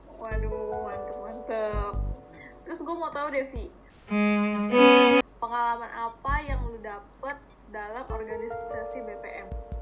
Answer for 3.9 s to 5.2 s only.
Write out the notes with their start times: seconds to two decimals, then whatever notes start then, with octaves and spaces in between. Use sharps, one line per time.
4.10 G#3
4.72 B3 C#4